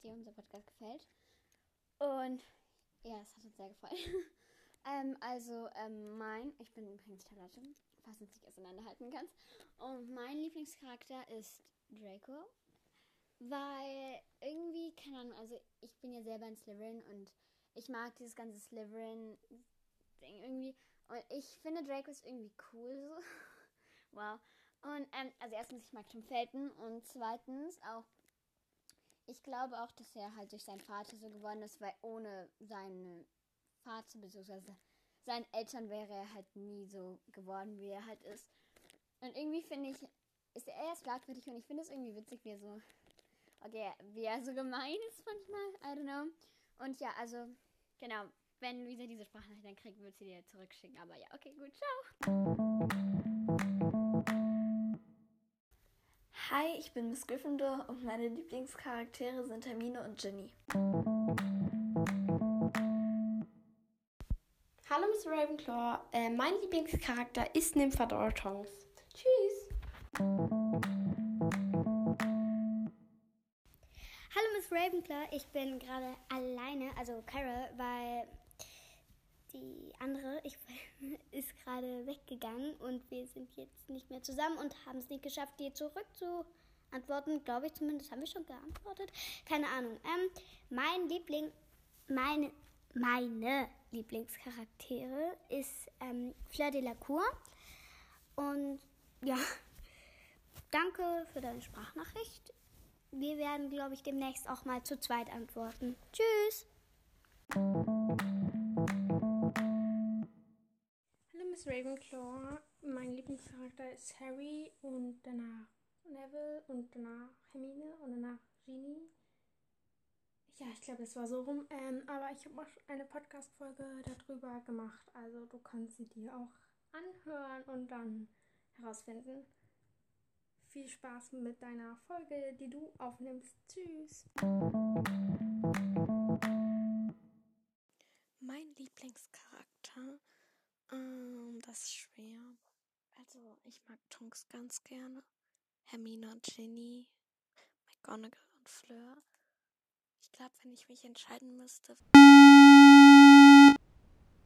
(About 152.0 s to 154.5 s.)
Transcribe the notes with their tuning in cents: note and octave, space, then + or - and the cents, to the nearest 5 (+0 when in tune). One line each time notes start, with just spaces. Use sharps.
C#4 +25